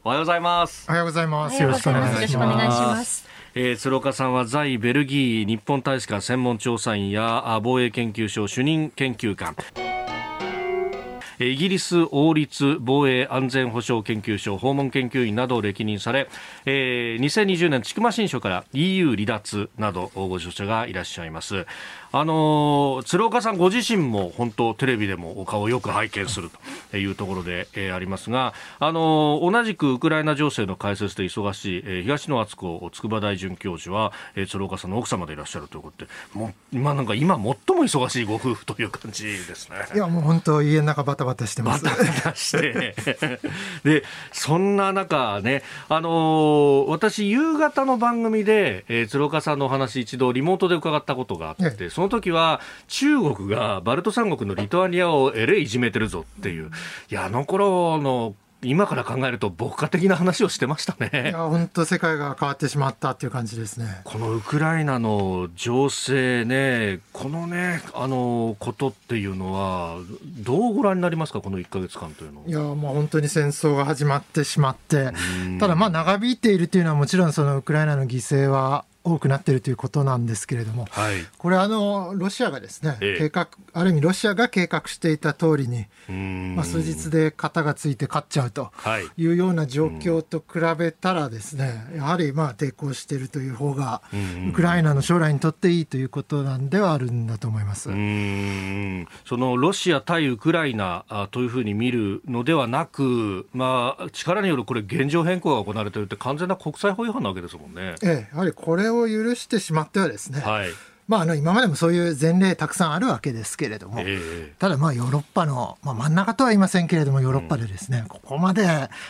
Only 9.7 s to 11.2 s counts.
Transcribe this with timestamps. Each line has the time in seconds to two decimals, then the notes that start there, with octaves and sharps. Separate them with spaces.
9.76 F#4 D#5 F#5
10.07 D#4 A4
10.40 G3 F#4 F5
10.93 B3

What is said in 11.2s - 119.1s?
イギリス王立防衛安全保障研究所訪問研究員などを歴任され、えー、2020年千曲新書から EU 離脱などご著者がいらっしゃいます。あの鶴岡さんご自身も本当テレビでもお顔をよく拝見するというところで、えー、ありますが、あの同じくウクライナ情勢の解説で忙しい、えー、東野敦子筑波大准教授は、えー、鶴岡さん奥様でいらっしゃるということで、もう今なんか今最も忙しいご夫婦という感じですね。いやもう本当家の中バタバタしてます。バタバタしてでそんな中ね、あの私夕方の番組で、えー、鶴岡さんのお話一度リモートで伺ったことがあって、そのの時は中国がバルト三国のリトアニアをえれいいじめてるぞっていう、いや、あの頃の今から考えると牧歌的な話をしてましたね。いや、本当世界が変わってしまったっていう感じですね。このウクライナの情勢ね、このね、あの、ことっていうのは、どうご覧になりますか、この1か月間というのいや、もう本当に戦争が始まってしまって、ただまあ長引いているというのはもちろんそのウクライナの犠牲は多くなっているということなんですけれども、はい、これあの、ロシアがですね、ええ、計画、ある意味ロシアが計画していた通りに、まあ、数日で型がついて勝っちゃうとい。うような状況と比べたらですね、やはりまあ抵抗しているという方が、ウクライナの将来にとっていいということなんではあるんだと思います。そのロシア対ウクライナというふうに見るのではなく、まあ、力によるこれ、現状変更が行われているって、完全な国際法違反なわけですもんね。ええ、やはりこれを許してしまってはですね、はい。まあ、あの今までもそういう前例たくさんあるわけですけれども、えー、ただまあヨーロッパの、まあ、真ん中とは言いませんけれども、ヨーロッパでですね、うん、ここまであ